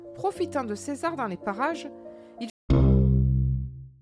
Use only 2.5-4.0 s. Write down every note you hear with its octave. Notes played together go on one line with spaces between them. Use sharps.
C2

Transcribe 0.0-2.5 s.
profitant de César dans les parages, il